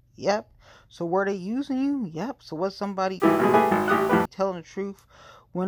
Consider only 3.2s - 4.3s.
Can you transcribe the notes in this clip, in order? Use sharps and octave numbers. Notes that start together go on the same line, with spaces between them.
G#1 E3 G4
A1 B2 G#3
A3 G4 G#4 B4 G#5
G#1
A1 G4 D#6 F#6
F2 A2 G4 B4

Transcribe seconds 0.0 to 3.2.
Yep. So, were they using you? Yep. So, was somebody